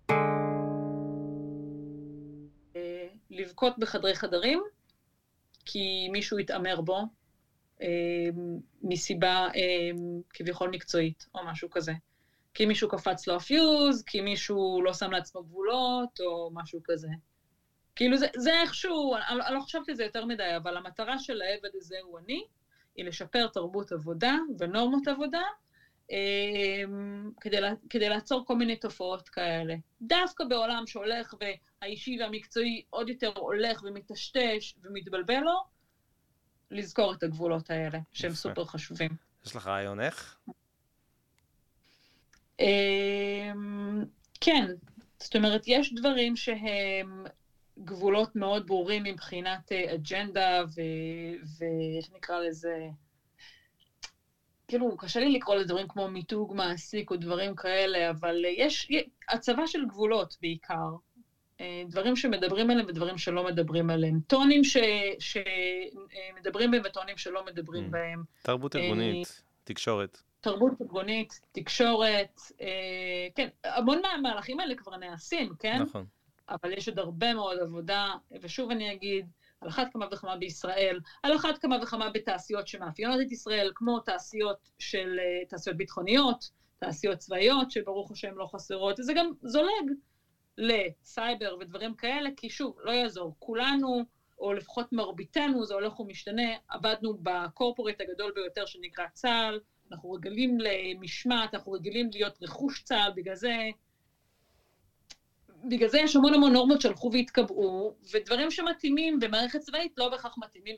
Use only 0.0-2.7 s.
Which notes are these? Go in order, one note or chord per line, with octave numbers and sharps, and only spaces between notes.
D3 G#3